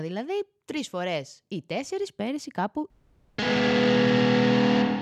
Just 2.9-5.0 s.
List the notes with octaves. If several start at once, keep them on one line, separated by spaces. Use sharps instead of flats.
G#3 B3